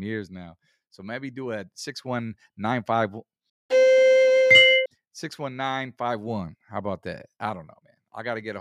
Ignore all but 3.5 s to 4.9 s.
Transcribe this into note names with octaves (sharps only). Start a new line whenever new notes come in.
C5
C7 F#7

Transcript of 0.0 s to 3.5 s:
years now. So maybe do a 6195